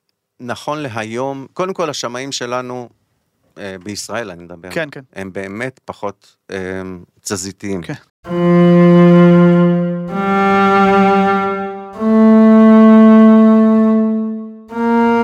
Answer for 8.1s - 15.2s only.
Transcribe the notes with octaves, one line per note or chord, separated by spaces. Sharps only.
F3
G3
A3
A#3